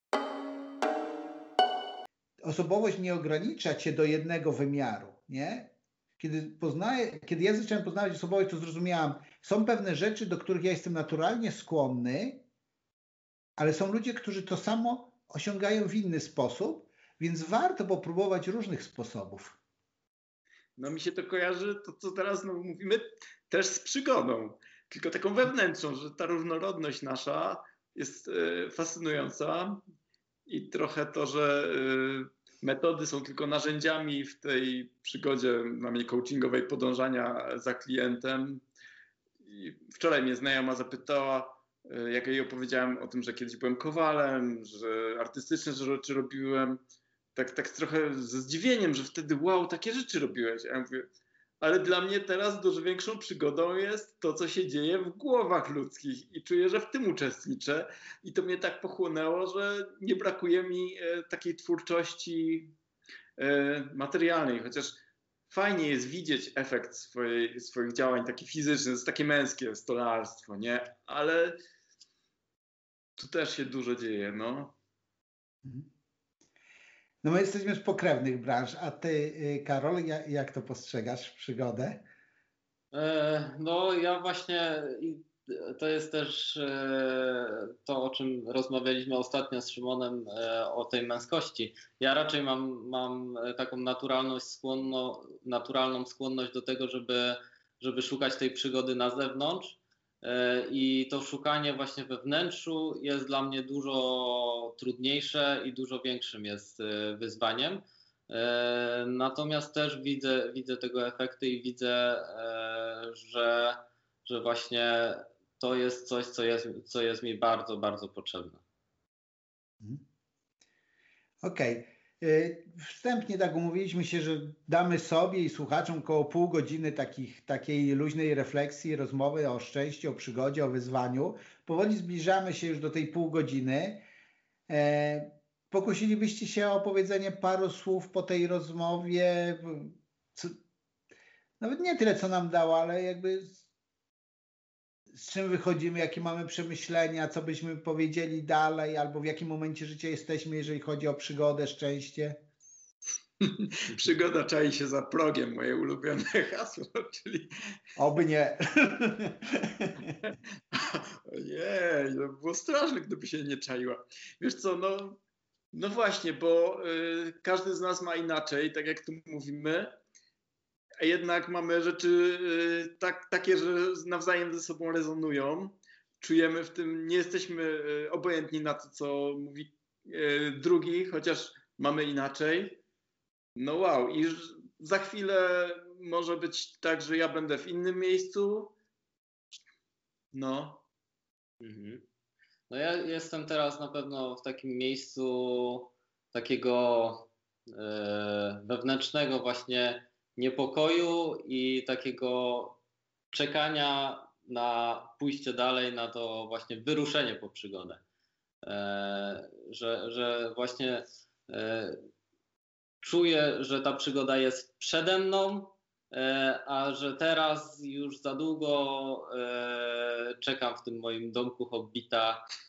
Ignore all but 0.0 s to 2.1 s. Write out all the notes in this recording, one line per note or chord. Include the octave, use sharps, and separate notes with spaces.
C#4 D#5
D3 D#3
F#5